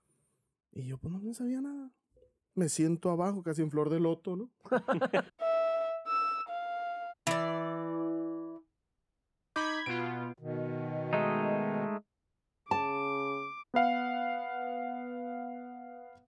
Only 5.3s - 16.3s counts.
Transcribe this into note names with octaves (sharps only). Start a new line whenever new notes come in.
E5
E6
F5
E3 D5
D#4 B5 D6 G6 G#6
B2 B3 F4 D7
B2 D#3
G#3 A3 D#4
C#3 A5 D6
B3 B4 F5 F#5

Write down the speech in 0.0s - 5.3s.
Y yo, pues no, no sabía nada. Me siento abajo, casi en flor de loto, ¿no?